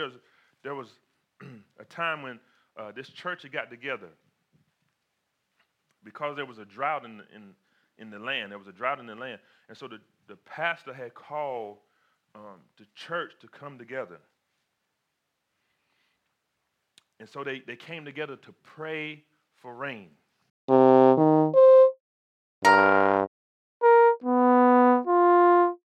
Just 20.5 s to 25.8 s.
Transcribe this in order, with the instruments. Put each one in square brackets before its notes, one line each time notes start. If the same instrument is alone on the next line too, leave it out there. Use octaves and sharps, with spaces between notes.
[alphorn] C3
D#3
C5
[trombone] G2 [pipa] A#4
[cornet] A#4
B3
F4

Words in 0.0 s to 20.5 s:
There was, there was a time when uh, this church had got together because there was a drought in the, in, in the land. There was a drought in the land. And so the, the pastor had called um, the church to come together. And so they, they came together to pray for rain.